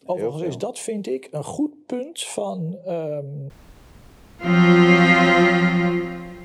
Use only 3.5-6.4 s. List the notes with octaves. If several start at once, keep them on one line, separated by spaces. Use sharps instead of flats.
F3 F#3 C4 F4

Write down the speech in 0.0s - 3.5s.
Overigens is dat, vind ik, een goed punt van um, ehm,